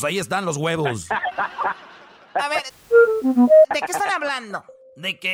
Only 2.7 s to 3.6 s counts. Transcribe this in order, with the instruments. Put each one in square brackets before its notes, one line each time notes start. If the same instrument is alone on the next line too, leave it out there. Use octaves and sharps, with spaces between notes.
[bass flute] A#4
A4
C4
B3
D#5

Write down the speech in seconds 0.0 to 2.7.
ahí están los huevos. A ver,